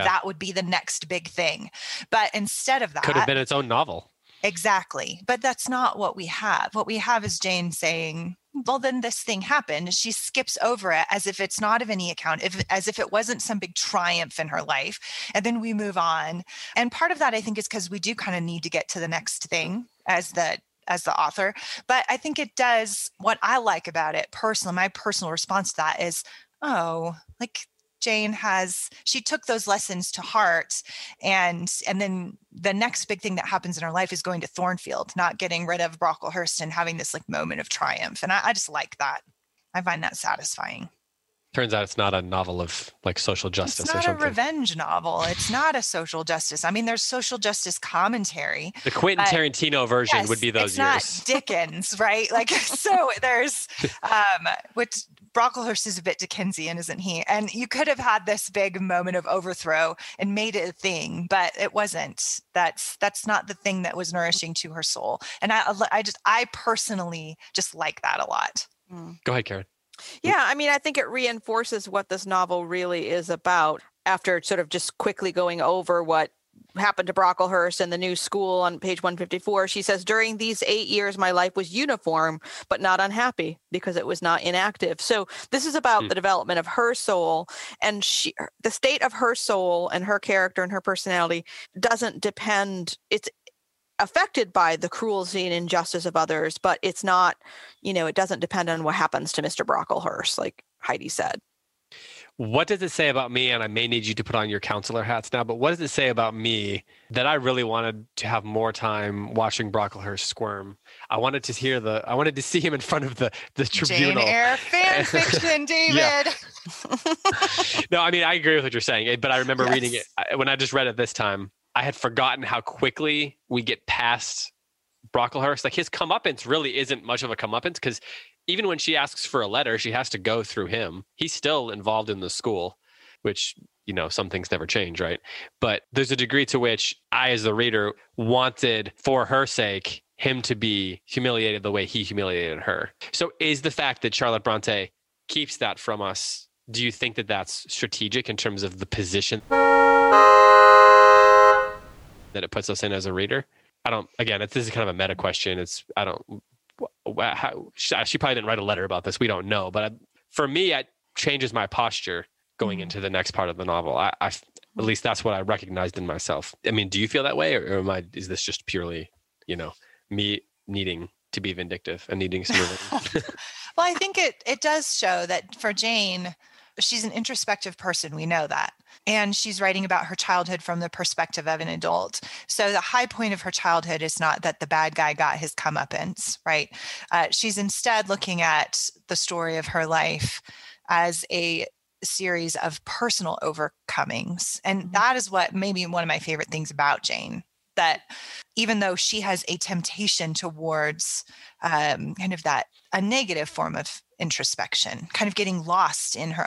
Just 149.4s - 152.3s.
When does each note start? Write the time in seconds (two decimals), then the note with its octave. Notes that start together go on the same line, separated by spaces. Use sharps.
149.51 C#4 A#4
150.12 G#4 C5 D#5 E6 F#6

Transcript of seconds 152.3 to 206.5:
that it puts us in as a reader? I don't, again, this is kind of a meta question. It's, I don't, how, she probably didn't write a letter about this. We don't know. But for me, it changes my posture going mm-hmm. into the next part of the novel. I, I, at least that's what I recognized in myself. I mean, do you feel that way, or, or am I? Is this just purely, you know, me needing to be vindictive and needing some well, I think it it does show that for Jane, she's an introspective person. We know that. And she's writing about her childhood from the perspective of an adult. So the high point of her childhood is not that the bad guy got his comeuppance, right? Uh, she's instead looking at the story of her life as a series of personal overcomings. And mm-hmm. that is what maybe one of my favorite things about Jane that even though she has a temptation towards um, kind of that a negative form of introspection, kind of getting lost in her